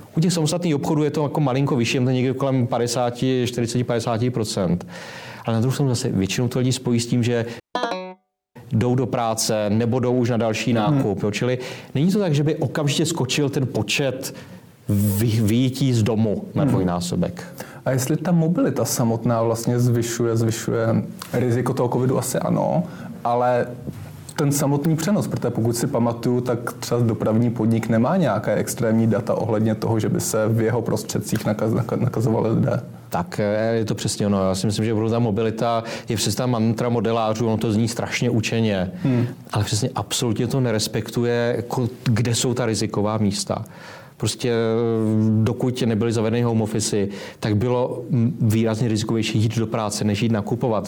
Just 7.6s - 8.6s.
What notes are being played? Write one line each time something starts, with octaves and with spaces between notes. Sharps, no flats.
B3
A#3
F#3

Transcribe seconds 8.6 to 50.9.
jdou do práce nebo jdou už na další hmm. nákup. Hmm. Čili není to tak, že by okamžitě skočil ten počet vyjítí z domu na hmm. dvojnásobek. A jestli ta mobilita samotná vlastně zvyšuje, zvyšuje riziko toho covidu, asi ano, ale ten samotný přenos, protože pokud si pamatuju, tak třeba dopravní podnik nemá nějaké extrémní data ohledně toho, že by se v jeho prostředcích nakaz, nakazovali lidé. Tak eh, je to přesně ono. Já si myslím, že ta mobilita je přes ta mantra modelářů, ono to zní strašně učeně, hmm. ale přesně absolutně to nerespektuje, jako kde jsou ta riziková místa. Prostě dokud nebyly zavedeny home office, tak bylo výrazně rizikovější jít do práce, než jít nakupovat.